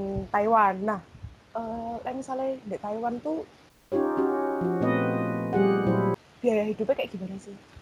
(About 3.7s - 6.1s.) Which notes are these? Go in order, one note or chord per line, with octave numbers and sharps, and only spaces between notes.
C#4 D#4 F4 G4 C#5
C#4 F#4 G4
F3 F#4
A#2 A3 B3 C4 B4 D#5
G3 G4 G#4 F#5
A#2 F#3 E4 C5